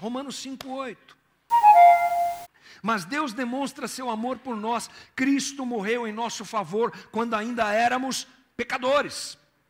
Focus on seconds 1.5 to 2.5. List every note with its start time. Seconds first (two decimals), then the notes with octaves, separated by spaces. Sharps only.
1.51 A#5
1.63 G#5
1.74 F5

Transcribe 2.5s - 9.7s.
Mas Deus demonstra seu amor por nós. Cristo morreu em nosso favor quando ainda éramos pecadores.